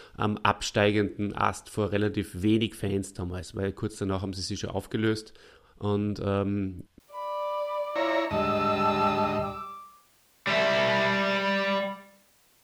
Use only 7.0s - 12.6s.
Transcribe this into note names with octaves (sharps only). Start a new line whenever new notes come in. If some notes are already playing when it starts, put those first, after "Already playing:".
D5 B5
E4 F4 C#5 A#5
D2 G#2 G3 D#5 A5 E6
D6
G3 E5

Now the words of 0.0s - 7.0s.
am absteigenden Ast vor relativ wenig Fans damals, weil kurz danach haben sie sich schon aufgelöst. Und ähm,